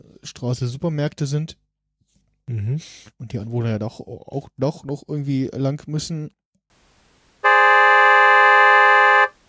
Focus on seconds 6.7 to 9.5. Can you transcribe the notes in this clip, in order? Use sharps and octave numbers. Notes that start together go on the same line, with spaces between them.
G#4 C5 D5